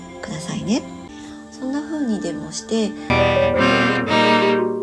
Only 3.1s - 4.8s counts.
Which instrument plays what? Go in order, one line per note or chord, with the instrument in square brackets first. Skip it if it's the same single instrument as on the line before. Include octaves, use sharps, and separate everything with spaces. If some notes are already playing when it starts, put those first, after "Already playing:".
Already playing: [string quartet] E2 B2 G3
[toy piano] D5
C#5
[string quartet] B2 G3 C4 F4 [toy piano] C5
[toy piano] A#4
G#4
[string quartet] A#2 G3 A#3 D#4 [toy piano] A4
[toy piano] G#4
G4
F#4